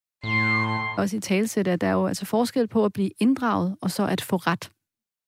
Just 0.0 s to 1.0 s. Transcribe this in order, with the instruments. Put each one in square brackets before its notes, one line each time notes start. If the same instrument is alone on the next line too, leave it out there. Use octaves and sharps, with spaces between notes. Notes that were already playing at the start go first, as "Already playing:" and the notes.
[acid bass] A2 [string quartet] C6